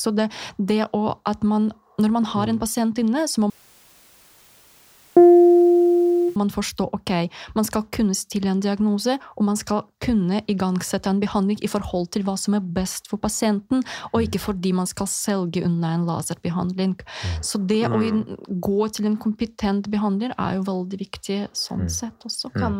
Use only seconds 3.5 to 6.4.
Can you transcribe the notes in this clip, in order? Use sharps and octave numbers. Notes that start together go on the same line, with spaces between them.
F4